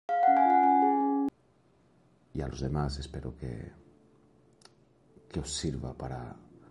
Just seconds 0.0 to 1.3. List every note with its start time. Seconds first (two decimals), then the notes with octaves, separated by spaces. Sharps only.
0.09 G#4 F5
0.23 C#4 F#5
0.37 G#5
0.45 F4 F#5
0.63 C#4 G#5
0.82 G#4
1.00 C#4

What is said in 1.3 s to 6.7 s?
Y a los demás espero que, que os sirva para,